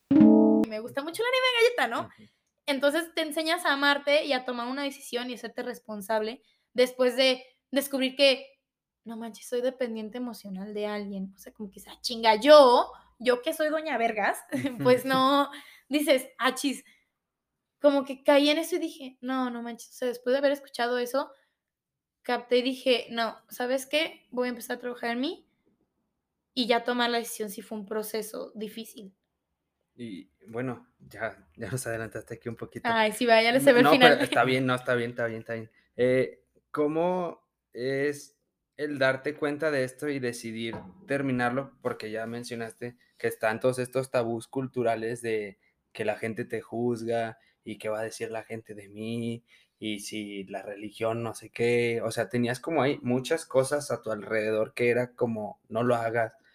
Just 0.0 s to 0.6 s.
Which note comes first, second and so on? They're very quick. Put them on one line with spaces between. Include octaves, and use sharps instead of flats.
C#4 D#4 A3